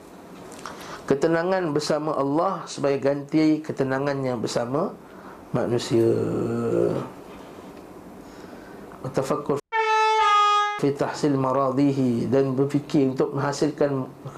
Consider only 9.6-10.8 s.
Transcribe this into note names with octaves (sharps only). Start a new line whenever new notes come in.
A4
G#4